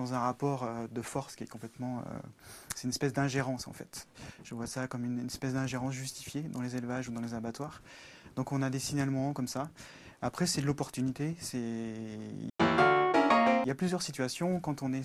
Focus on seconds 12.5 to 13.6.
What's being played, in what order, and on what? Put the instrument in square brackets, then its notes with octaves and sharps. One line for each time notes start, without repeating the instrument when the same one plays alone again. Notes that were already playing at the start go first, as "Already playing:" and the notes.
[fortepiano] D#2 E3
[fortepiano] D3 F5 [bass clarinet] F#4
[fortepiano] C#4 E4 A#4 [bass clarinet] D4
[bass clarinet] A#3 [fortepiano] C#5 D#5 A#5
[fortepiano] C4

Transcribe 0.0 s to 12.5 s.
dans un rapport euh, de force qui est complètement... Euh, c'est une espèce d'ingérence en fait. Je vois ça comme une, espèce d'ingérence justifiée dans les élevages ou dans les abattoirs. Donc on a des signalements comme ça. Après c'est de l'opportunité. Il